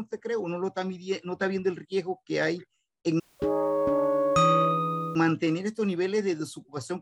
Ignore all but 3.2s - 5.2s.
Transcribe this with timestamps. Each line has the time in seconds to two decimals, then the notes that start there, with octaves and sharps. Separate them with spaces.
3.42 D#4 G#4 C#5
3.87 D4
4.36 E3 D#6